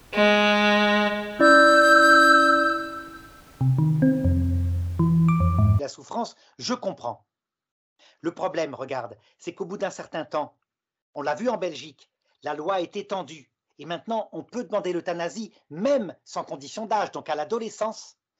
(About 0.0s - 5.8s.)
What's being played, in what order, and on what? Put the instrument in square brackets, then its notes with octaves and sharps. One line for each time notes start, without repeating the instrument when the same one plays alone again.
[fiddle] G#3
[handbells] C#4 E4 D5 [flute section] E6 G6
[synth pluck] C3
D#3
C4
F2
E3
D6
F2
G#2